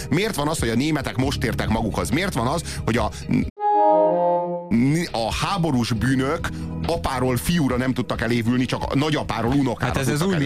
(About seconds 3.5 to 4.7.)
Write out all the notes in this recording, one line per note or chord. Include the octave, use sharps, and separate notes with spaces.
G#4
D#4
F3
F3